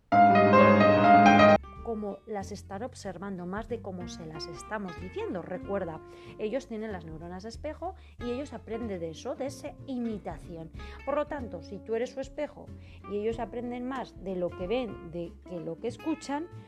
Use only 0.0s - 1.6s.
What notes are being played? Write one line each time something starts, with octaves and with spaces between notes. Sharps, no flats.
G#2 F5
G3 D#5
G#2
C5
G#2 C#5
G#2 D#5
G#2
F5
G#2
G5
D#5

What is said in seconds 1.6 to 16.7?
como las están observando, más de cómo se las estamos diciendo. Recuerda, ellos tienen las neuronas de espejo y ellos aprenden de eso, de esa imitación. Por lo tanto, si tú eres su espejo y ellos aprenden más de lo que ven de que lo que escuchan,